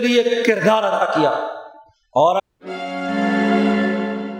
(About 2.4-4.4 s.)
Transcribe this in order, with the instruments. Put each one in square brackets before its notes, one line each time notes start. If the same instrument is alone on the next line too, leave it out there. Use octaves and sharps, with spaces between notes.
[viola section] F#3 C#4 F5
[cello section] G#3 A4 B4